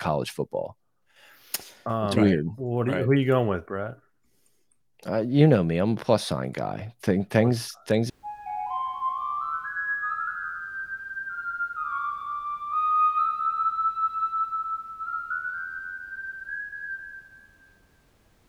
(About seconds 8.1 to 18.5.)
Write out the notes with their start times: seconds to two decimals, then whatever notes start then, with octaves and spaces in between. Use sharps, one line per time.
8.23 G#5
8.46 F#5
8.66 B5
8.70 C6
8.94 C#6
9.01 C6
9.09 C#6
9.17 D6
9.41 E6
9.52 F#6
9.64 G#6
9.75 G#6
10.02 D#6
10.10 E6
10.19 F6
10.27 F#6
10.35 G6
11.29 F6
11.53 F6
11.76 D#6
11.83 D6
11.91 C#6
11.98 D6
12.71 D#6
13.18 E6
14.99 E6
15.06 F6
15.30 F#6
15.43 F#6
15.54 G6
16.48 G#6
16.71 G6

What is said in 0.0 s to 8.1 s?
college football. Um, It's weird. What are you, Right. Who are you going with, Brett? Uh, you know me; I'm a plus sign guy. Think things, things.